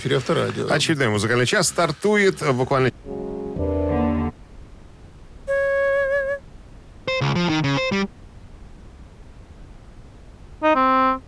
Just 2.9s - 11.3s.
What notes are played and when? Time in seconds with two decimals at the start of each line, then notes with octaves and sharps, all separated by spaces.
3.05 C#3 F#3 G#3
3.56 E2 C3 D4 A#4 B4
3.89 D#2 D3
5.48 C#5
7.08 C5
7.21 C#2
7.35 F3
7.49 D#3
7.64 C#3
7.77 C5
7.92 G3
10.63 D#4
10.75 C4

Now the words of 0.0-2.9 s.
эфире Авторадио. Очередной музыкальный час стартует буквально